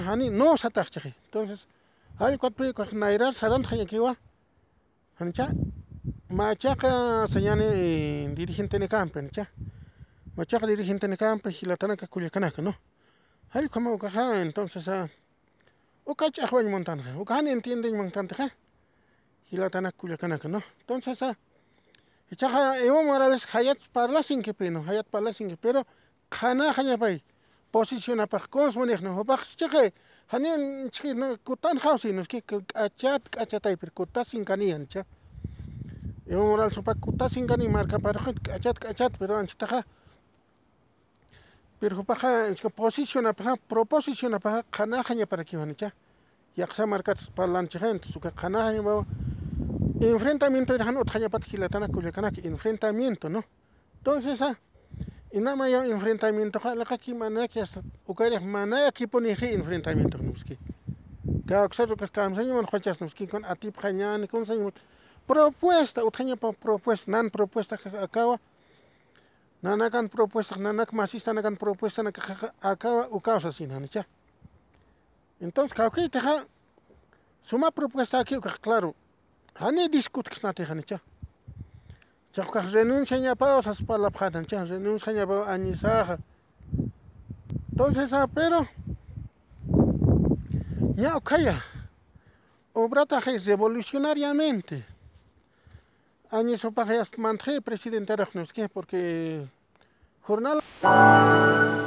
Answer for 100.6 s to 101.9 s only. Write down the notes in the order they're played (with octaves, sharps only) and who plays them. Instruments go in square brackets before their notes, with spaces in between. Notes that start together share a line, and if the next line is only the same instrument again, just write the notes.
[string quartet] A2 D3 E3 [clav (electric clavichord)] F#3 G3 [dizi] F#6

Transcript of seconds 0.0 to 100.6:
hani, no satachaje. Entonces, hay cuatro que nairar saran hayakiwa, hani cha, machaca señane dirigente de campo, hani cha, machaca dirigente de campo, gilatana que culiacanaca, no. Hay como caja, entonces, ah. Uh, ch'aqwañ montanaqa ukajani entienden montantaqa hilatanaka kullakanaka no? Entonces a ichaqa Evo Morales hayat parlasinkipi no hayat parlasinki pero qhanaqa ñapay posicionapaq consumaniq no? Hupaqs chiqay hani chiqi no? Kutan hawsi noski k'achat k'achataypi kutasin kaniyan cha. Evo Morales supakuta singani marca para k'achat k'achat pero anchitaqa Pero paja, es que posiciona paja, proposiciona paja, canajaña para que van ya. Ya que se marca para parlanche gente, su canajaña va. Enfrentamiento de Hanot, Haya Patkilatana, Culiacanaki, enfrentamiento, ¿no? Entonces, ah, y nada más enfrentamiento, la kaki manaki hasta ukaria manaya ki pone enfrentamiento, no es que. Cada cosa que estamos ahí, bueno, cochas, no es que con a ti atip, jañan, con señor. Propuesta, utaña propuesta, nan propuesta que acaba nanakan propuesta nanak masista nakan propuesta naka acá o causa sin hanicha entonces kauki teja suma propuesta aquí claro hani discut que nate hanicha chakka renuncia ña pa osas palabjan cha renuncia ña pa anisaja entonces ah pero ña okaya obrata revolucionariamente. Años opajayas mantje presidente rajnoske porque jornal